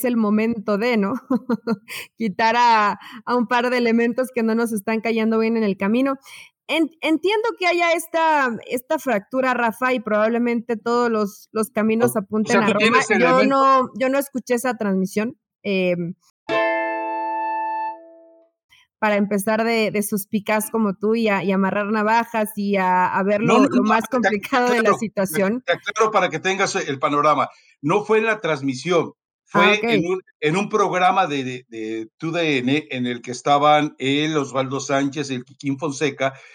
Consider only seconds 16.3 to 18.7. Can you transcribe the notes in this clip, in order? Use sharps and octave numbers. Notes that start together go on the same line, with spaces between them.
E4 A4 C5 A5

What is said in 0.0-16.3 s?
el momento de, ¿no? Quitar a, a, un par de elementos que no nos están cayendo bien en el camino. En, entiendo que haya esta, esta fractura, Rafa, y probablemente todos los, los caminos apunten o sea, a Roma. Yo no, yo no escuché esa transmisión. Eh,